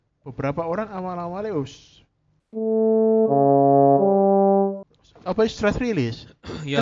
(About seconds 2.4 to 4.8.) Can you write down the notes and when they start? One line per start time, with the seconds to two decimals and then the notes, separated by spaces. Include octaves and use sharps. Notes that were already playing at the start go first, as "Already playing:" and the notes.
2.56 A3
3.29 C#3
4.00 G3